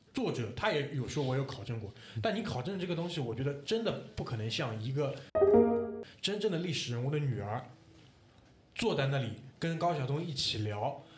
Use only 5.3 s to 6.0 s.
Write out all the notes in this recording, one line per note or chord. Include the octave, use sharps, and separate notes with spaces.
D#5
G4
G#4
A#3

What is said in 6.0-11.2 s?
真正的历史人物的女儿坐在那里跟高晓松一起聊，